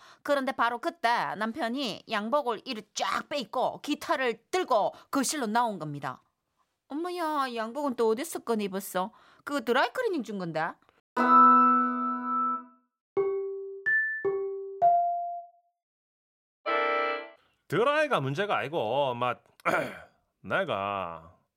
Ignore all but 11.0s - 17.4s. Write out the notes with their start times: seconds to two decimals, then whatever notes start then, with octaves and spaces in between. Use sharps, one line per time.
11.17 B3 E4 E6
13.17 G4
13.86 A6
14.25 G4
14.82 F5
16.67 C4 D4 E4 A4 A#4 D5